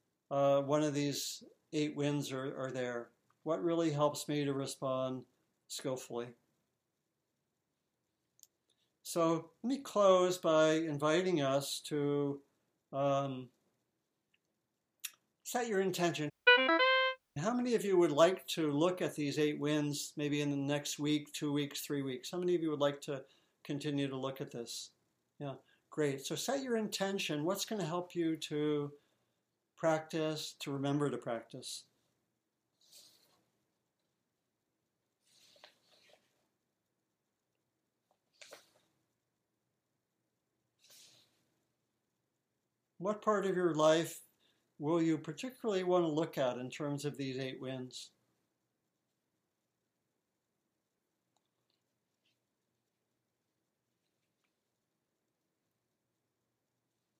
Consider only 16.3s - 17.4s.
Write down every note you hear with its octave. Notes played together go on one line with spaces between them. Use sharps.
B4
C4
E4
C5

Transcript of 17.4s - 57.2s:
How many of you would like to look at these eight winds maybe in the next week, two weeks, three weeks? How many of you would like to continue to look at this? Yeah, great. So set your intention. What's going to help you to practice, to remember to practice? What part of your life will you particularly want to look at in terms of these eight winds?